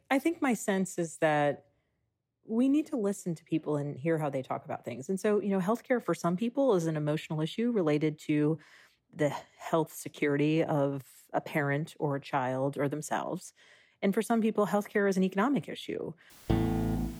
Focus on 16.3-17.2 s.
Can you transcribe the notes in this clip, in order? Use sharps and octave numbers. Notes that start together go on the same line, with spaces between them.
A1 A2 B3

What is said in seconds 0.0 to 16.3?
I think my sense is that we need to listen to people and hear how they talk about things. And so, you know, healthcare for some people is an emotional issue related to the health security of a parent or a child or themselves. And for some people, healthcare is an economic issue.